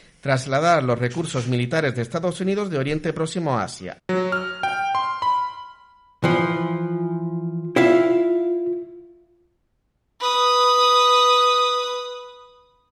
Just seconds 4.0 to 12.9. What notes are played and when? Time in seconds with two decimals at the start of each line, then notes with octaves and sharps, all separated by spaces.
4.09 F#3
4.32 F6
4.63 G5
4.95 C6
5.22 B5
6.24 E3 F3
7.76 E4 F4 E5 F5
10.20 B4 D#6